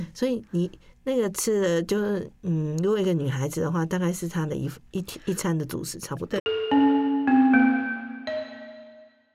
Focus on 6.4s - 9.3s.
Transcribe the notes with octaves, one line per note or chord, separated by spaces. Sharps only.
A4
C#4
C4
A#3
D#5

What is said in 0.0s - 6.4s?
所以你。那个吃的就是，嗯，如果一个女孩子的话，大概是她的一一一餐的主食差不多。